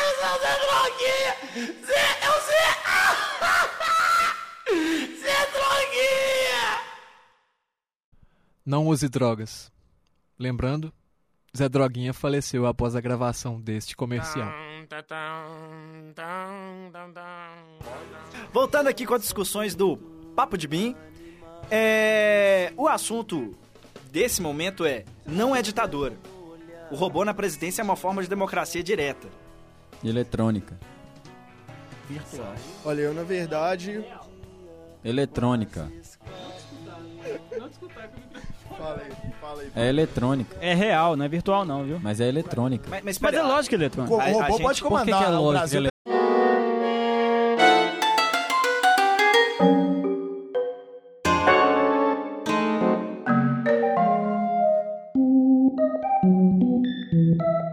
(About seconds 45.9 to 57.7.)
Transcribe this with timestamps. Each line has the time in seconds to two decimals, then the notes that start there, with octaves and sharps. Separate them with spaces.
46.08 G#3 A#3 B3 F#4 G4 A4
46.80 G#4 A#4 C#5
47.58 F3 D#4 E4 A4 C5 E5 F#5
48.02 A5
48.18 E5
48.33 F5
48.50 C6
48.64 B4
48.83 F#5
48.98 G4
49.19 G#4
49.34 A#4
49.59 F3 F#3 C4 C#4 A#4
50.04 G4
50.55 B4
51.25 F2 G#3 D4 C5
51.47 F#4 A4 C#5 F#5
51.62 C#4 A4
52.46 G#3 A3 D#4
52.81 F#3 A3 C4
53.26 C#3 F#3 A#3 B3
53.66 A#4 C#5 D5
53.82 G5
53.97 F3 G#3 F5
54.60 D#5
55.15 C4
55.78 D#5
56.03 G5
56.23 F#3
56.61 B3
56.85 A6
57.12 E3
57.40 E5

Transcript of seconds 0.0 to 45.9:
Eu sou o Zé Droguinha. Zé, eu Zé. Zé Droguinha. Não use drogas. Lembrando, Zé Droguinha faleceu após a gravação deste comercial. Voltando aqui com as discussões do Papo de Bim, é... o assunto desse momento é: não é ditadura. O robô na presidência é uma forma de democracia direta. Eletrônica. Virtual. Olha, eu na verdade. Eletrônica. Fala aí, fala aí. É eletrônica. É real, não é virtual não, viu? Mas é eletrônica. Mas, mas, Mas é lógico que é eletrônico. O A- a robô gente- pode por que que comandar é o lógica Brasil pela